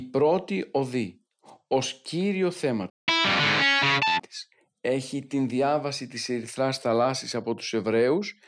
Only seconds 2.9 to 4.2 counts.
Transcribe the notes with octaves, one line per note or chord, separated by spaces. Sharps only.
E4
F2 G3
G#2 D3
C#4
C#3
F2 A5